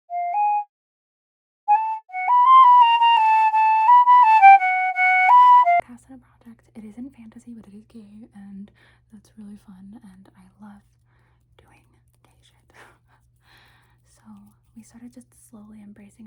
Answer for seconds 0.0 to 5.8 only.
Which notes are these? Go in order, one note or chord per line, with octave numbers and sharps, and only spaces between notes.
F5
G#5
G#5
A5
F#5
B5
C6
B5
A#5
A#5
A5
A5
B5
B5
A5
G5
F#5
F#5
B5
F5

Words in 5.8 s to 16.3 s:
cast in a project. It is in fantasy, but it is gay, and that's really fun. And I love doing gay shit. so we started just slowly embracing